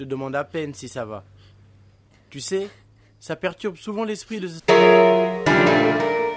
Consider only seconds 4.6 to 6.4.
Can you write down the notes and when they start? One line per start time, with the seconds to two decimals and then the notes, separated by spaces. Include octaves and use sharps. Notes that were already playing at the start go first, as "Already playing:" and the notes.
4.68 F#3 F4 G#4 A#4 C#5 E5
5.46 C#3 F3 G3 A3 C#4 D4
5.66 A#2 G3 A3
6.00 A#4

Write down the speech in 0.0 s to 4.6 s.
te demande à peine si ça va. Tu sais, ça perturbe souvent l'esprit de se